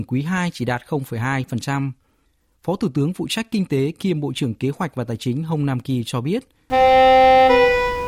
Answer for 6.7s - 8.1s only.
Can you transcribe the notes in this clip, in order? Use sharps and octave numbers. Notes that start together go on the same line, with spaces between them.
C4
B4